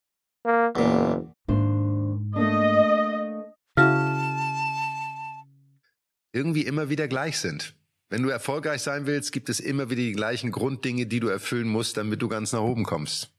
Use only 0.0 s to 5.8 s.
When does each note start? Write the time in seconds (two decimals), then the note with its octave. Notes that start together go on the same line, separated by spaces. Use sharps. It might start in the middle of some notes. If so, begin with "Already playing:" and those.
0.45 A#3
0.76 F#1 E2 A#2
1.48 D#2 G#2 D4 C5
2.36 A3 A#3 D4 D#5
3.77 C#3 E4 F#4 F5 A5 F6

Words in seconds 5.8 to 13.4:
irgendwie immer wieder gleich sind. Wenn du erfolgreich sein willst, gibt es immer wieder die gleichen Grunddinge, die du erfüllen musst, damit du ganz nach oben kommst.